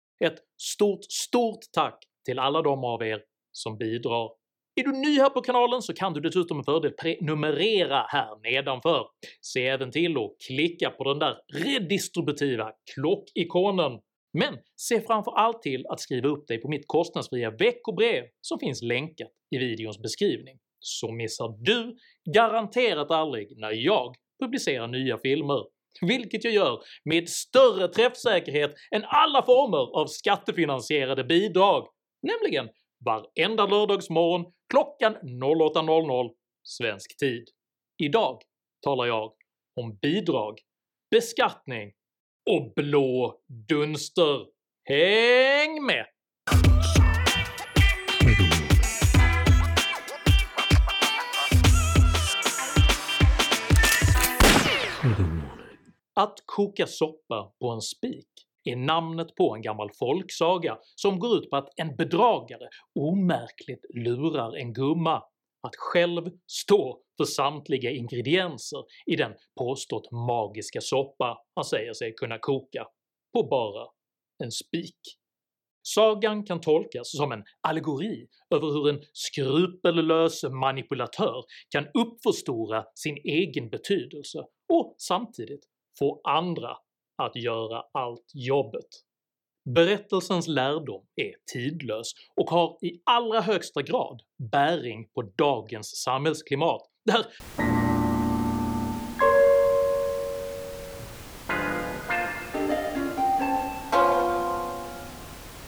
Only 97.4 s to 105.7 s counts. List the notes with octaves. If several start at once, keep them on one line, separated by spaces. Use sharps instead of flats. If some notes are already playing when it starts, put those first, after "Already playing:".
E1 A#2 D4 D5 A#6 B6
A#4 C#5 C6 G#6
G1 F3 G#3 B4 F5
A#3 F4 C5 A5
D4 G4 A4 D#5
D5 D#5 F5
C#4 F4
G5
C#4 C5 A5
F3 B3 C#4 F4